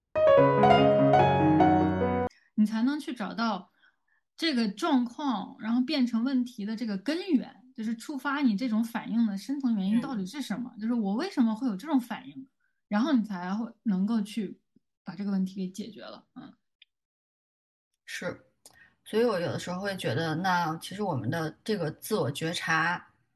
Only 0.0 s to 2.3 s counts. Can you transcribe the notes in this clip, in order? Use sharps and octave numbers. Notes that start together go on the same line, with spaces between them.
D#5
C#5
C#3 B4
G#3
F#5
F5
C#3 D#5
C#3
F#5
F#2 G#5
D#3
F#2 F#5
F#2
B3